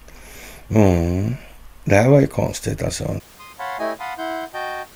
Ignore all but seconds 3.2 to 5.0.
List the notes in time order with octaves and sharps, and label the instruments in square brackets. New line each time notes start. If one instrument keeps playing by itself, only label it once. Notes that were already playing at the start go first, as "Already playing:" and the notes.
[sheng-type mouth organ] C6 D#6
C#5 F5 F#5 A5 B5 C6
A3 E4 G4 C#5 D#5 G#5
F5 F#5 A5 B5 C6 D#6
E4 F#5 C6 G6
F#4 D#5 G5 A5 G6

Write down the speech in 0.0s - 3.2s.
Mm. Det här var ju konstigt alltså.